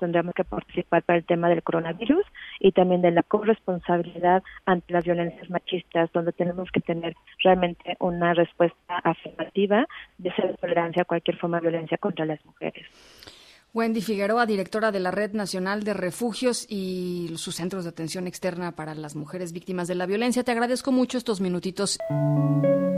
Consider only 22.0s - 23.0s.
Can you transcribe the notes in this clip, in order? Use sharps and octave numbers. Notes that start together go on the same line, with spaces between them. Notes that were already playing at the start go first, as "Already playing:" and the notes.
Already playing: E5
D3
C#4
F#3 C#5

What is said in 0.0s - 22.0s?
tendremos que participar para el tema del coronavirus y también de la corresponsabilidad ante las violencias machistas, donde tenemos que tener realmente una respuesta afirmativa de ser tolerancia a cualquier forma de violencia contra las mujeres. Wendy Figueroa, directora de la Red Nacional de Refugios y sus centros de atención externa para las mujeres víctimas de la violencia. Te agradezco mucho estos minutitos